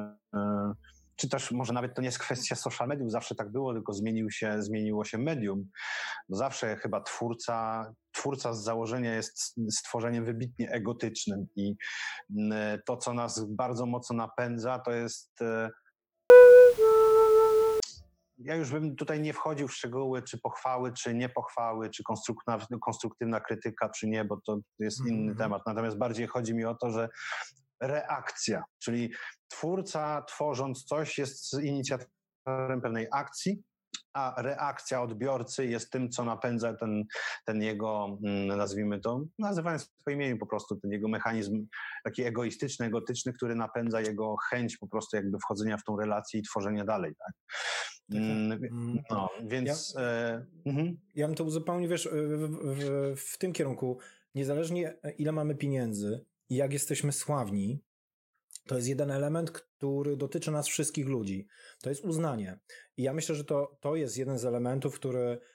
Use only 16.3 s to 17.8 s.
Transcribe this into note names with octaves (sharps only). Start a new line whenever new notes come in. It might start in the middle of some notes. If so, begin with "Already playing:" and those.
Already playing: B4
A4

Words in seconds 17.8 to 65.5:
ja już bym tutaj nie wchodził w szczegóły, czy pochwały, czy nie pochwały, czy konstruktywna, konstruktywna krytyka, czy nie, bo to jest inny mm -hmm. temat. Natomiast bardziej chodzi mi o to, że reakcja, czyli twórca tworząc coś jest inicjatywą pewnej akcji, a reakcja odbiorcy jest tym, co napędza ten, ten jego, mm, nazwijmy to, nazywając po imieniu po prostu, ten jego mechanizm taki egoistyczny, egotyczny, który napędza jego chęć po prostu jakby wchodzenia w tą relację i tworzenia dalej, tak? tak, tak. Mm, mm. No, więc... Ja, e, mhm. ja bym to uzupełnił, wiesz, w, w, w tym kierunku, niezależnie ile mamy pieniędzy i jak jesteśmy sławni, to jest jeden element, który dotyczy nas wszystkich ludzi. To jest uznanie. I ja myślę, że to, to jest jeden z elementów, który